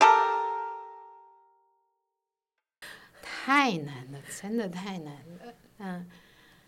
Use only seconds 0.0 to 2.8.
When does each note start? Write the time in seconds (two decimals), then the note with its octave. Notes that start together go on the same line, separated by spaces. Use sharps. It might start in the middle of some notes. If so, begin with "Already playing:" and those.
0.01 G4 A4 A#4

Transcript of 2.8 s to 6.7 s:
太难了，真的太难了。嗯，